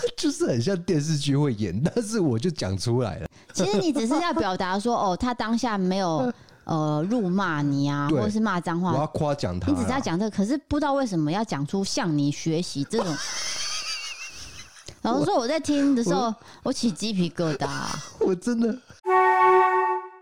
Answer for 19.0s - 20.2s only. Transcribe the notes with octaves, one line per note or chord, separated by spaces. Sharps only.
F#4 A5